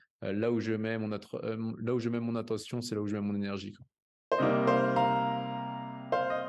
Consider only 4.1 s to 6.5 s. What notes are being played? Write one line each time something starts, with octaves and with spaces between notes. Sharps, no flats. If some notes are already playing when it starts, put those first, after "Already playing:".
C5
C3 G3 A#3 D#4 D#5
C5 F5
F5 A#5
C5 F5
D#5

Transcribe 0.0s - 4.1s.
là où je mets mon là où je mets mon attention, c'est là où je mets mon énergie.